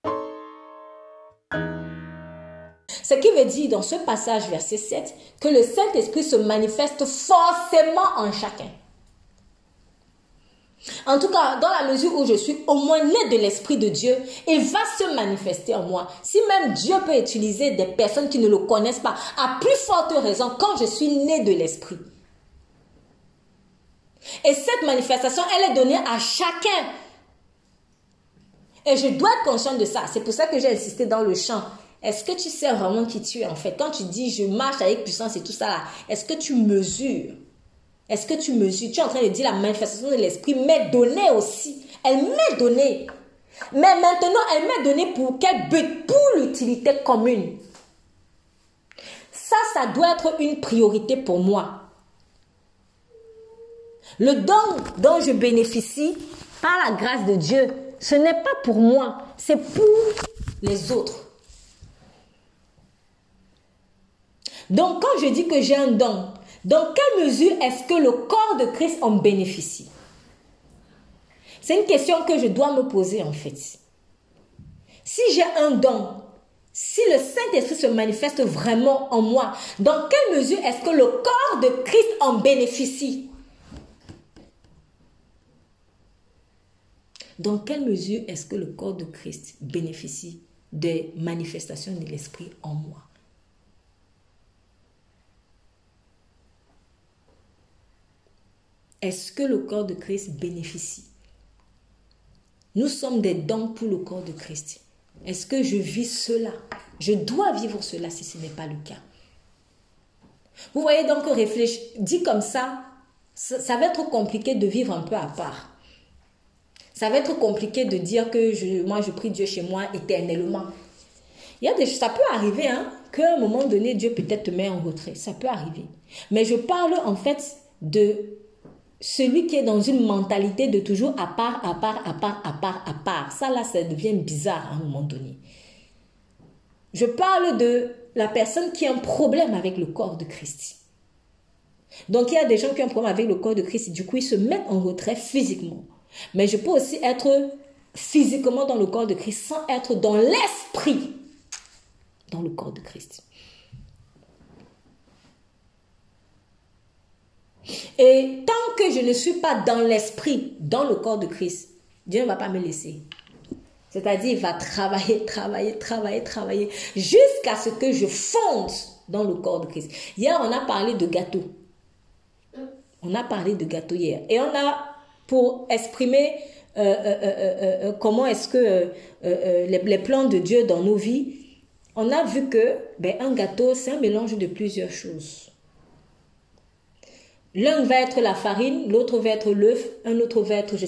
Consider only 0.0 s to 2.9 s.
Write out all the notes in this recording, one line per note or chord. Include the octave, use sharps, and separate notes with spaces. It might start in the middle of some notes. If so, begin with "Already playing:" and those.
D#4 A4 C#5 C6
E2 D#4 F#6 G#6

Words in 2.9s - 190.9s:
Ce qui veut dire dans ce passage, verset 7, que le Saint-Esprit se manifeste forcément en chacun. En tout cas, dans la mesure où je suis au moins né de l'Esprit de Dieu, il va se manifester en moi. Si même Dieu peut utiliser des personnes qui ne le connaissent pas, à plus forte raison quand je suis né de l'Esprit. Et cette manifestation, elle est donnée à chacun. Et je dois être conscient de ça. C'est pour ça que j'ai insisté dans le chant. Est-ce que tu sais vraiment qui tu es en fait? Quand tu dis je marche avec puissance et tout ça est-ce que tu mesures? Est-ce que tu mesures? Tu es en train de dire la manifestation de l'esprit m'est donnée aussi. Elle m'est donnée. Mais maintenant, elle m'a donné pour quel but Pour l'utilité commune. Ça, ça doit être une priorité pour moi. Le don dont je bénéficie par la grâce de Dieu, ce n'est pas pour moi, c'est pour les autres. Donc quand je dis que j'ai un don, dans quelle mesure est-ce que le corps de Christ en bénéficie? C'est une question que je dois me poser en fait. Si j'ai un don, si le Saint-Esprit se manifeste vraiment en moi, dans quelle mesure est-ce que le corps de Christ en bénéficie? Dans quelle mesure est-ce que le corps de Christ bénéficie des manifestations de l'Esprit en moi? Est-ce que le corps de Christ bénéficie? Nous sommes des dons pour le corps de Christ. Est-ce que je vis cela? Je dois vivre cela si ce n'est pas le cas. Vous voyez donc, réfléchir, dit comme ça, ça va être compliqué de vivre un peu à part ça va être compliqué de dire que je, moi, je prie Dieu chez moi éternellement. Il y a des, ça peut arriver hein, qu'à un moment donné, Dieu peut-être te met en retrait. Ça peut arriver. Mais je parle en fait de celui qui est dans une mentalité de toujours à part, à part, à part, à part, à part. Ça, là, ça devient bizarre à un moment donné. Je parle de la personne qui a un problème avec le corps de Christ. Donc, il y a des gens qui ont un problème avec le corps de Christ. Du coup, ils se mettent en retrait physiquement. Mais je peux aussi être physiquement dans le corps de Christ sans être dans l'esprit dans le corps de Christ. Et tant que je ne suis pas dans l'esprit, dans le corps de Christ, Dieu ne va pas me laisser. C'est-à-dire, il va travailler, travailler, travailler, travailler, jusqu'à ce que je fonde dans le corps de Christ. Hier, on a parlé de gâteau. On a parlé de gâteau hier. Et on a pour exprimer euh, euh, euh, comment est-ce que les, plans de Dieu dans nos vies, on a vu que ben, un gâteau, c'est un mélange de plusieurs choses. L'un va être la farine, l'autre va être l'œuf, un autre va être, je ne